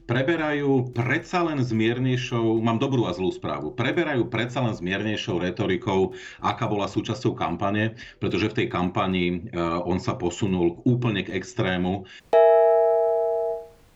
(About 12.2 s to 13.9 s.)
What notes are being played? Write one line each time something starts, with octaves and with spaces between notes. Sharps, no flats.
A#4 E5 G#5